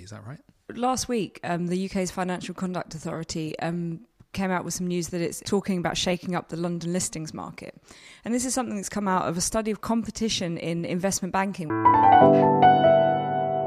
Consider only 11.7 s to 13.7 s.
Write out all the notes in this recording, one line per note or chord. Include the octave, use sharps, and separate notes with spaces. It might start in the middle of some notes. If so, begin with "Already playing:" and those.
Already playing: A2
B5
A5
G5
F#5
D3 G3 B3 E5
A5
F#5
E5